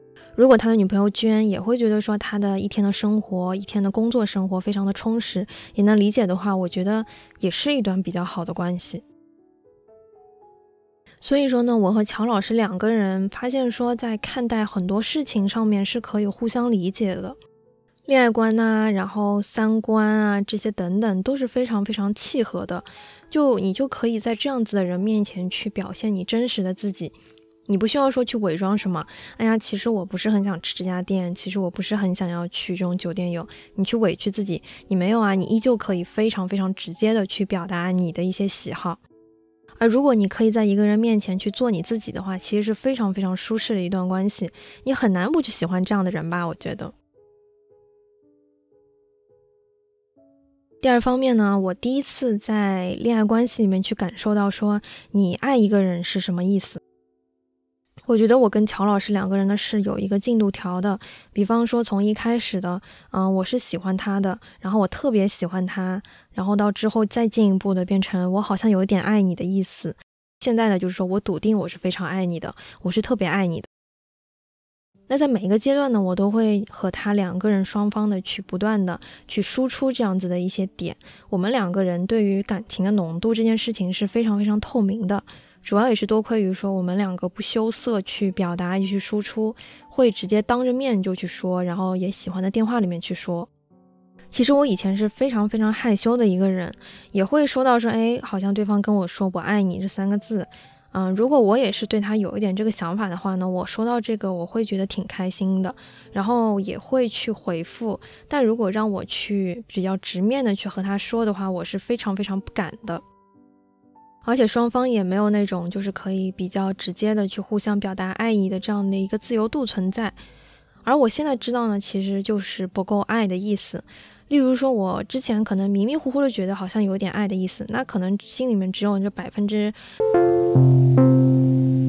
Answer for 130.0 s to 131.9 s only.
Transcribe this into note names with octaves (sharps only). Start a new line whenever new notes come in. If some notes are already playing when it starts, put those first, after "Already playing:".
Already playing: A4 C5
F4
C3
C4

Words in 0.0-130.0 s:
如果他的女朋友娟也会觉得说他的一天的生活、一天的工作生活非常的充实，也能理解的话，我觉得也是一段比较好的关系。所以说呢，我和乔老师两个人发现说，在看待很多事情上面是可以互相理解的，恋爱观呐，然后三观啊这些等等都是非常非常契合的，就你就可以在这样子的人面前去表现你真实的自己。你不需要说去伪装什么，哎呀，其实我不是很想吃这家店，其实我不是很想要去这种酒店游。你去委屈自己，你没有啊，你依旧可以非常非常直接的去表达你的一些喜好。而如果你可以在一个人面前去做你自己的话，其实是非常非常舒适的一段关系，你很难不去喜欢这样的人吧？我觉得。第二方面呢，我第一次在恋爱关系里面去感受到说你爱一个人是什么意思。我觉得我跟乔老师两个人呢是有一个进度条的，比方说从一开始的，嗯，我是喜欢他的，然后我特别喜欢他，然后到之后再进一步的变成我好像有一点爱你的意思，现在呢就是说我笃定我是非常爱你的，我是特别爱你的。那在每一个阶段呢，我都会和他两个人双方的去不断的去输出这样子的一些点。我们两个人对于感情的浓度这件事情是非常非常透明的，主要也是多亏于说我们两个不羞涩去表达去输出，会直接当着面就去说，然后也喜欢在电话里面去说。其实我以前是非常非常害羞的一个人，也会说到说，哎，好像对方跟我说我爱你这三个字。嗯，如果我也是对他有一点这个想法的话呢，我说到这个我会觉得挺开心的，然后也会去回复。但如果让我去比较直面的去和他说的话，我是非常非常不敢的。而且双方也没有那种就是可以比较直接的去互相表达爱意的这样的一个自由度存在。而我现在知道呢，其实就是不够爱的意思。例如说，我之前可能迷迷糊糊的觉得好像有点爱的意思，那可能心里面只有这百分之。